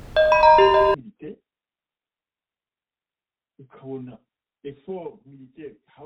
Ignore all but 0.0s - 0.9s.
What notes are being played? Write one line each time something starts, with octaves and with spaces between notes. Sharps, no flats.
D#5
B5
A#5
G4
D#5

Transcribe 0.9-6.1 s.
militaire ukabona effort militaire